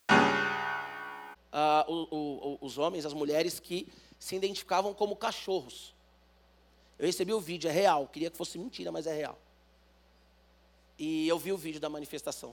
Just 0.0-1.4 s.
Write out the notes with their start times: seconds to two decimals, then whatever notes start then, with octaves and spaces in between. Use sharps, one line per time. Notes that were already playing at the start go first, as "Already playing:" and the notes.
0.09 C#2 G2 C#3